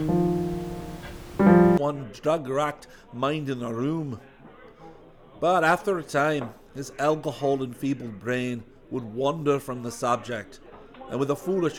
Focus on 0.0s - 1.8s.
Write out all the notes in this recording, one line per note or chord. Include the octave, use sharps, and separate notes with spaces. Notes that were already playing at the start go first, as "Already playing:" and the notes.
Already playing: D#3
F3
G3
F3